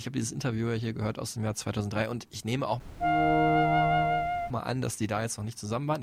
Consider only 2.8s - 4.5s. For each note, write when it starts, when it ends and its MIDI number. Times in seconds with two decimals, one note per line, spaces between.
3.01 4.31 51
3.01 4.45 77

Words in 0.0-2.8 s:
Ich habe dieses Interview ja hier gehört aus dem Jahr 2003 und ich nehme auch